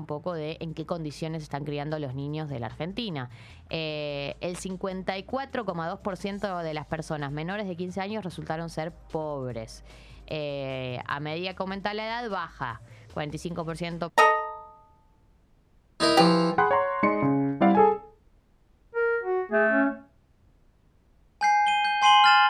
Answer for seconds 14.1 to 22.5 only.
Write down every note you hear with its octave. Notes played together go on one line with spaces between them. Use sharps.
A4 D#5 A#5
D#4 E4 A#4
E3 F3 G4
G#4 F#5 G5 B5 C6 F#6
C#5 F#5 A#5 C6
G#3 D#4 D5 C6 C#7
C#3
G3 C4 E4 D5 F5 F#5
G#4 A4 G#5
A#4
F#4
A3 G#4
C#4
G#5 G6 C7
D#7 G7
G6
G#5 C6 C7 D#7 F#7 G7
F6 A6 E7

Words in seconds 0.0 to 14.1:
un poco de en qué condiciones están criando los niños de la Argentina. Eh, el 54,2% de las personas menores de 15 años resultaron ser pobres. Eh, a medida que aumenta la edad, baja. 45%